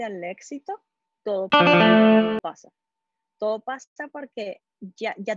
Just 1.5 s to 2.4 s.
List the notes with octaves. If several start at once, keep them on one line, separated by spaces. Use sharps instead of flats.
D4
F3
D4
F3
A3